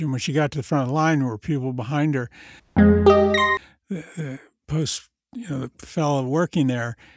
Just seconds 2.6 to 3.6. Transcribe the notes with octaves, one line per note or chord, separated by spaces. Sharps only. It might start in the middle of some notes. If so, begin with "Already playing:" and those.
F2 G#3
G4 D#5
C6 A#6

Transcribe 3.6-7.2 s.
The, the post, you know, the fellow working there